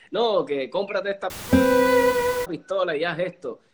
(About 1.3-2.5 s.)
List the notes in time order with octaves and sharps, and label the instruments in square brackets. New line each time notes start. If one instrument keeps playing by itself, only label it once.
[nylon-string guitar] C4 [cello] B4